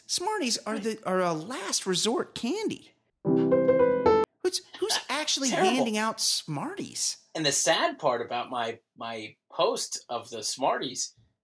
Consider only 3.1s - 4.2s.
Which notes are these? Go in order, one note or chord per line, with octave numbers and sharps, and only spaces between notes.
C3 E3 G3
C5
C5
B4
A4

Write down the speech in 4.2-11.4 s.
Who's who's actually Terrible. handing out Smarties? And the sad part about my my post of the Smarties